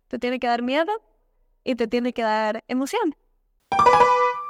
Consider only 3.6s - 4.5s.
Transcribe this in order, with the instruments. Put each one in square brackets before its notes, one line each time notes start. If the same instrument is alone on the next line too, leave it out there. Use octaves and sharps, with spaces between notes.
[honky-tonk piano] G5
D6
B4
G#5
B4